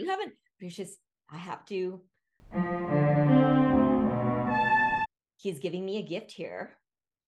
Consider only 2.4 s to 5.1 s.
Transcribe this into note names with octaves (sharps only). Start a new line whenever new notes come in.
F3
D3
C4
D2
B2
A5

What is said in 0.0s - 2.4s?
You haven't, it's just, I have to,